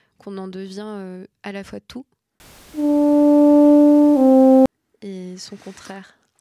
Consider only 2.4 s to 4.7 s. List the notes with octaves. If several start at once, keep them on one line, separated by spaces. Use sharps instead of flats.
D4
C4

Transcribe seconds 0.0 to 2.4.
qu'on en devient euh, à la fois tout